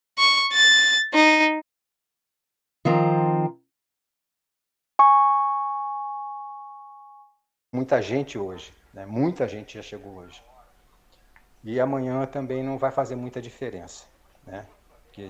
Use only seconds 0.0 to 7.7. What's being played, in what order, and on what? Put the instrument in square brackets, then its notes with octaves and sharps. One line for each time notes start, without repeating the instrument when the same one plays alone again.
[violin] C#6
A6
D#4
[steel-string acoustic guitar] D#3 F3 C4 A#5
[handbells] G#5 C#6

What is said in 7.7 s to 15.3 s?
muita gente hoje, né? muita gente já chegou hoje. E amanhã também não vai fazer muita diferença, né? porque